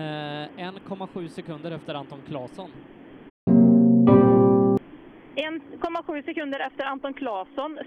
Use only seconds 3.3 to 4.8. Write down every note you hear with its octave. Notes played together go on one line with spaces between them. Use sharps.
C3 F#3 A#3
A#2 G3 C4 G4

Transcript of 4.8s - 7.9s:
1,7 sekunder efter Anton Claesson,